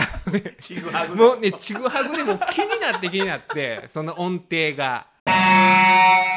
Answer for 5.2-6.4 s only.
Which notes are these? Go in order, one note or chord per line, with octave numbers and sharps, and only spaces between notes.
F#5 A#5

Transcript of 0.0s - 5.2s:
ちぐはぐも。うね、ちぐはぐでも気になって気になって、その音程が。